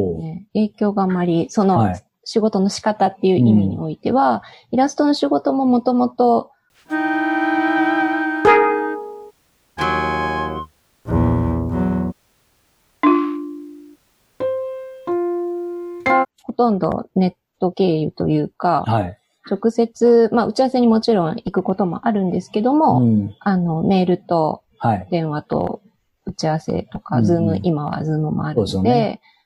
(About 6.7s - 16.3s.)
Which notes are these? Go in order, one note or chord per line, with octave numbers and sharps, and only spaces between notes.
D#4 E4 G5
G#4 A#4
D#2 F3 F#3 G#5 C6
A#1 E2
E2 F#3
D4 F4
C5
F4
C4 F4 C7